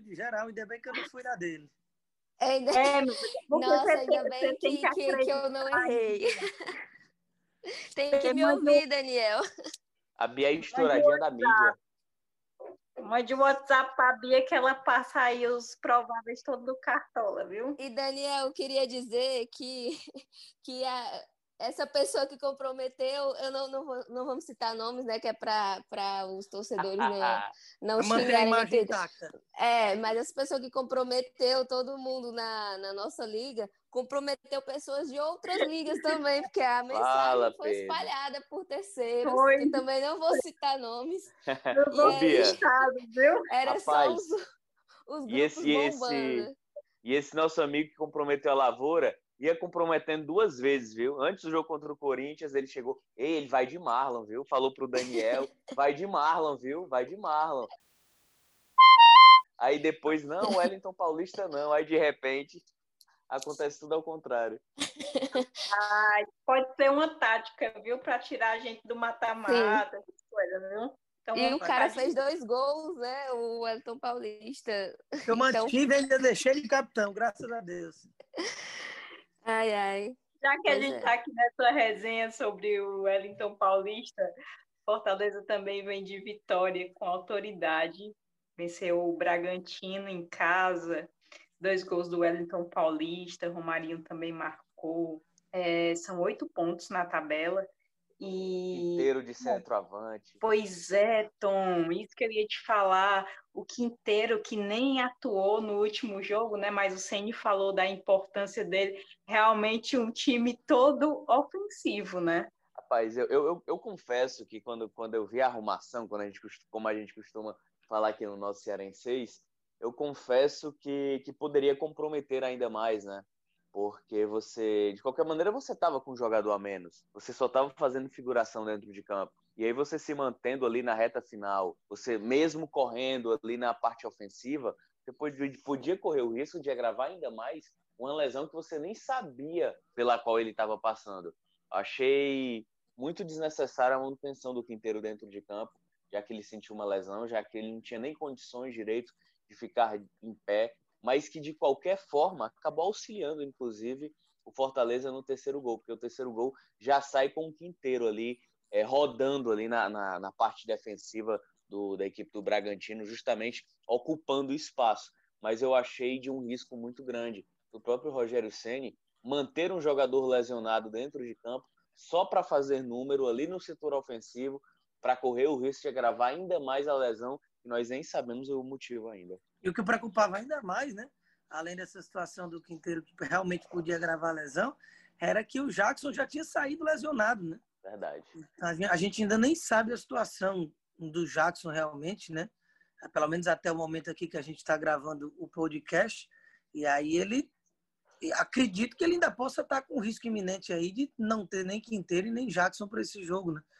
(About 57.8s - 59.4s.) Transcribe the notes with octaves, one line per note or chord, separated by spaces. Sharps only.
C6
A#5
C6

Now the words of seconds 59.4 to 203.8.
Aí depois, não, Wellington Paulista não. Aí de repente, acontece tudo ao contrário. Ai, pode ser uma tática, viu? Para tirar a gente do mata-mata, coisa, viu? Então, e o cara fez dois gols, né? O Wellington Paulista. Eu mantive então... ainda deixei ele capitão, graças a Deus. Ai, ai. Já que a gente está é. aqui nessa resenha sobre o Wellington Paulista, Fortaleza também vem de vitória com autoridade. Venceu o Bragantino em casa, dois gols do Wellington Paulista, Romarinho também marcou. É, são oito pontos na tabela. E... Inteiro de centroavante. Pois é, Tom, isso que eu ia te falar. O Quinteiro, que nem atuou no último jogo, né? Mas o Ceni falou da importância dele. Realmente um time todo ofensivo, né? Rapaz, eu, eu, eu, confesso que quando, quando eu vi a arrumação, quando a gente, como a gente costuma falar aqui no nosso Cearenseis, eu confesso que, que poderia comprometer ainda mais, né? porque você, de qualquer maneira, você estava com um jogador a menos. Você só estava fazendo figuração dentro de campo. E aí você se mantendo ali na reta final, você mesmo correndo ali na parte ofensiva, você podia correr o risco de agravar ainda mais uma lesão que você nem sabia pela qual ele estava passando. Achei muito desnecessária a manutenção do Quinteiro dentro de campo, já que ele sentiu uma lesão, já que ele não tinha nem condições direito de ficar em pé mas que de qualquer forma acabou auxiliando, inclusive, o Fortaleza no terceiro gol, porque o terceiro gol já sai com o quinteiro ali, é, rodando ali na, na, na, parte defensiva do, da equipe do Bragantino, justamente ocupando espaço. Mas eu achei de um risco muito grande do próprio Rogério Ceni manter um jogador lesionado dentro de campo só para fazer número ali no setor ofensivo, para correr o risco de agravar ainda mais a lesão, e nós nem sabemos o motivo ainda. E o que preocupava ainda mais, né? Além dessa situação do Quinteiro que realmente podia agravar a lesão, era que o Jackson já tinha saído lesionado, né? Verdade. A gente ainda nem sabe a situação do Jackson realmente, né? Pelo menos até o momento aqui que a gente está gravando o podcast. E aí ele acredito que ele ainda possa estar tá com risco iminente aí de não ter nem Quinteiro e nem Jackson para esse jogo, né?